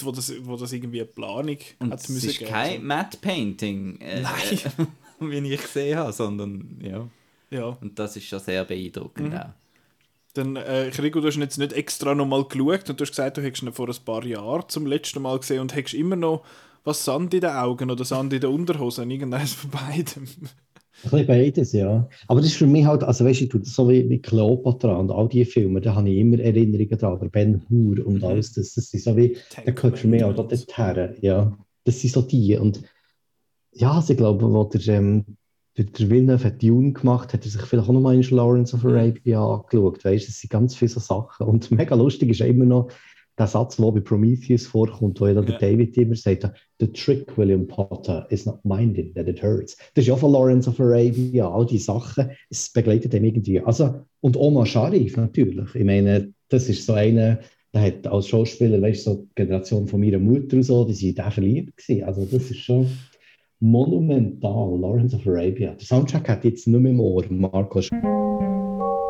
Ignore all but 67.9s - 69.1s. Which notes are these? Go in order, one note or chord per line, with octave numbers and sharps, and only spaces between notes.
A#3
G#3 G#4 C5 G5 C6
G3
A#4 C#5 G5 C#6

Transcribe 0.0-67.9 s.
wo das, wo das irgendwie eine Planung Und hat es müssen ist geben. kein Matte Painting, äh, Nein. äh, wie ich gesehen habe, sondern ja. Ja. Und das ist schon sehr beeindruckend Mhm. auch. Dann, äh, Rico, du hast jetzt nicht extra nochmal geschaut und du hast gesagt, du hättest ihn vor ein paar Jahren zum letzten Mal gesehen und hättest immer noch was Sand in den Augen oder Sand in den Unterhosen, irgendeines von beidem. Ein bisschen beides, ja. Aber das ist für mich halt, also weißt du, so wie, wie Cleopatra und all diese Filme, da habe ich immer Erinnerungen dran, oder Ben Hur und alles das, das sind so wie, da gehört für mich auch dort her, ja. Das sind so die und ja, also ich glaube, wo der, ähm, der, der Villeneuve hat Dune gemacht, hat er sich vielleicht auch nochmal in Lawrence of Arabia angeschaut, weißt du, das sind ganz viele so Sachen und mega lustig ist immer noch der Satz, der bei Prometheus vorkommt, wo ja dann der. David immer sagt, The trick, William Potter, is not minding that it hurts. Das ist ja von Lawrence of Arabia, all die Sachen, es begleitet dem irgendwie. Also, und Omar Sharif natürlich. Ich meine, das ist so einer, der hat als Schauspieler, weißt du, so die Generation von meiner Mutter und so, die sind da verliebt gewesen. Also, das ist schon monumental, Lawrence of Arabia. Der Soundtrack hat jetzt nicht mehr im Ohr, Marco, ist